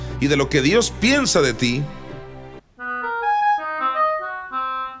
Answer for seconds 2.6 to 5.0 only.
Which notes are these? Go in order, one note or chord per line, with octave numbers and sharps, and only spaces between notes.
B3
A#4
G#5
G#5
D#4
C4
D#5
F#4
C4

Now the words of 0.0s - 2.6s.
y de lo que Dios piensa de ti.